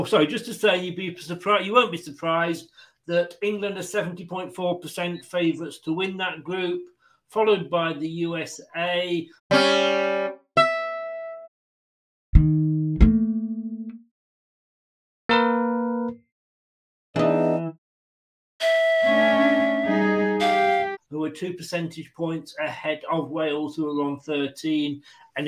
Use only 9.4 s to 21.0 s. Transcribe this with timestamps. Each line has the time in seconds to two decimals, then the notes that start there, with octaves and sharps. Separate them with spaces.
9.51 G3 C#4
10.57 E5
12.35 D#3
13.01 A3 A#3
15.29 A#3 A#4 B4
17.16 E3 B3 D4 D#4 G#4 D#5
18.61 E5
19.04 A3 C#4 D4
19.86 G3 D#4 G#4
20.41 G4 F5